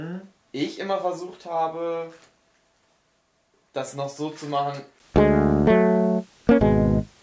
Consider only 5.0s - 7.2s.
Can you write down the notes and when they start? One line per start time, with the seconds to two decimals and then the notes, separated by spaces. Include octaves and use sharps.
5.16 D2 G#3
5.67 F#3 A3
6.49 A#3 C#4
6.61 G#1 B2 G#3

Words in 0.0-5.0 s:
Hm? ich immer versucht habe, das noch so zu machen,